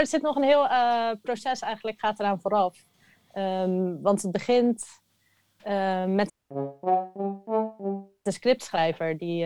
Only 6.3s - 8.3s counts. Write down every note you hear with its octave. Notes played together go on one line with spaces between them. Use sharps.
C#3
F#3
G3
A3
G3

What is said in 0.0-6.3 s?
er zit nog een heel eh, proces eigenlijk gaat eraan vooraf. Ehm, want het begint eh, met